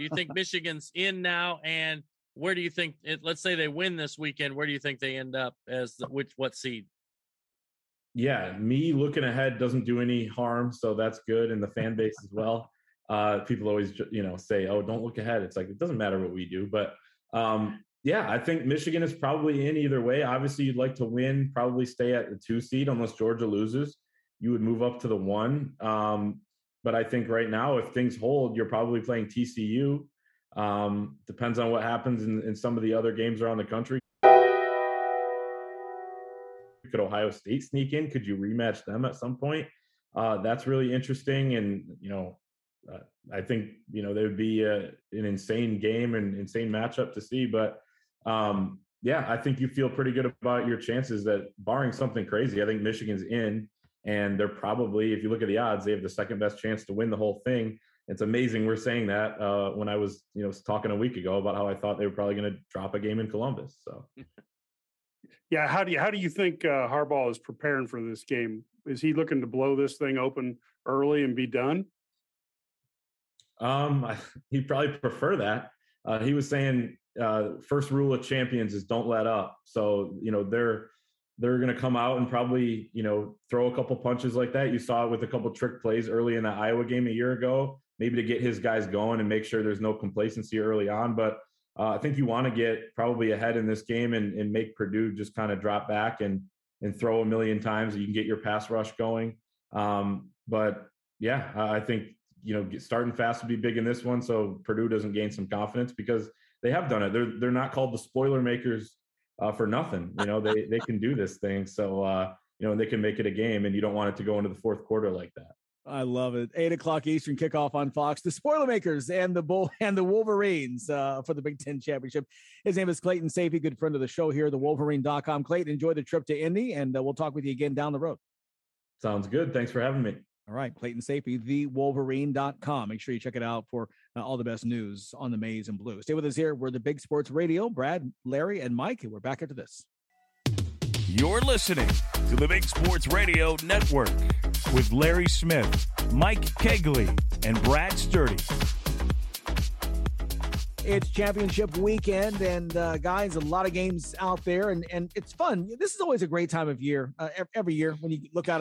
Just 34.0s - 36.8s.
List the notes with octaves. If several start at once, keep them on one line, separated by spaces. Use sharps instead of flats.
F#4 G4 B4 D#5 E5 G5